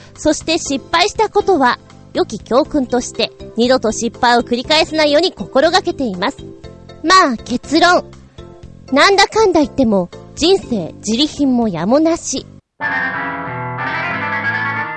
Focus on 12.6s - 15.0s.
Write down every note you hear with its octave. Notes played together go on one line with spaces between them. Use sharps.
F#2 C#3 E3 D4
C4
C4
F2 C#3 E3
E2 B2
F2 C3 E3 D4
D#4
E4
F4
G#2 E3 E4
D4
C#4
A2 E3 A#3
B3
C#4
D#3 D4